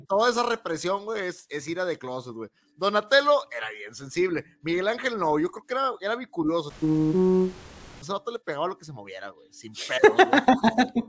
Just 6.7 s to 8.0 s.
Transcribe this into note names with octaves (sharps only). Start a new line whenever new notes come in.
D#3
F#3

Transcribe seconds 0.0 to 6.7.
toda esa represión, güey, es, es ira de Closet, güey. Donatello era bien sensible. Miguel Ángel no, yo creo que era, era bicurioso.